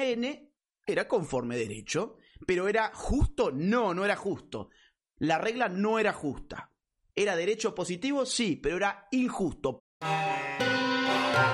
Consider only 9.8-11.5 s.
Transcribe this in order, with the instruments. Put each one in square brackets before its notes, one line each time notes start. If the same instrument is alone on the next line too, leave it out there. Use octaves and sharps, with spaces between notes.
[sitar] D#3 G3
C#3
[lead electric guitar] C4 [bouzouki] B4
[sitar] A#2 G3 F#4
[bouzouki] C3 A#4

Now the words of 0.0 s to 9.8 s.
N era conforme derecho, pero era justo, no, no era justo. La regla no era justa. ¿Era derecho positivo? Sí, pero era injusto.